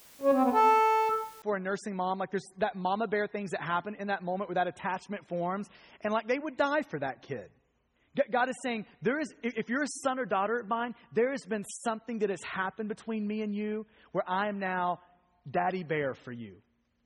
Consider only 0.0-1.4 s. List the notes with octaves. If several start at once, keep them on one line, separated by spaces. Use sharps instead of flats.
C#4
C4
B3
A4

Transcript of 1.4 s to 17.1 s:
for a nursing mom? Like there's that mama bear things that happen in that moment where that attachment forms, and like they would die for that kid. God is saying, there is, if you're a son or daughter of mine, there has been something that has happened between me and you where I am now daddy bear for you.